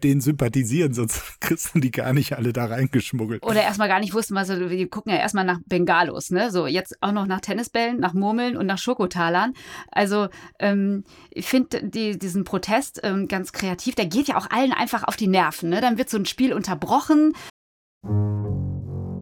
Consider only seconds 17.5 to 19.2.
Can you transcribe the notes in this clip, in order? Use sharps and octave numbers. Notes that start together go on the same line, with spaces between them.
G#2
F#1
F#1